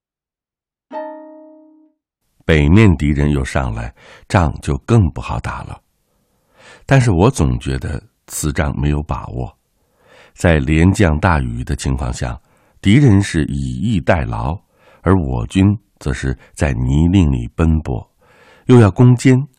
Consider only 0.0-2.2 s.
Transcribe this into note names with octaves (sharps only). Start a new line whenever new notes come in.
C#4 D#4 D#5 A5